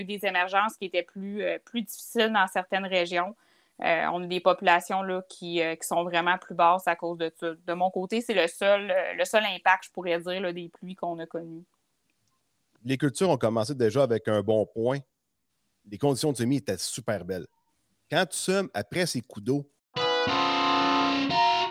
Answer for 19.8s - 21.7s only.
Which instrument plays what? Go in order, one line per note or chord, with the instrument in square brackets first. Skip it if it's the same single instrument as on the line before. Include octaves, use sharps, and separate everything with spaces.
[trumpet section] B3 C#4 E4 [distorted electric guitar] B4
[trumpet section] B3 F4 A4 [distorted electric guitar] C#4 C5
[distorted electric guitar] F#4 F5 [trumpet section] A#5